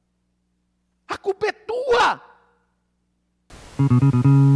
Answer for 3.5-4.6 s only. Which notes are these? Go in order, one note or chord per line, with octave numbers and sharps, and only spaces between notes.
C#3
B2
C#3
B2
C#3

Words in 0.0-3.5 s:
A culpa é tua.